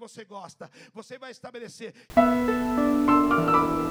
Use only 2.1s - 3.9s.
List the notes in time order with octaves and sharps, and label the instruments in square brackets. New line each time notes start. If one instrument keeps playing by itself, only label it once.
[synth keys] B3 [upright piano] E5
[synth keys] A4
D4
[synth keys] D4 [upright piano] C6 E6
[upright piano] D6 F6
[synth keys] E3
[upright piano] E6
B5 D6
[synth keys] E3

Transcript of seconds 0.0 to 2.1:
você gosta. Você vai estabelecer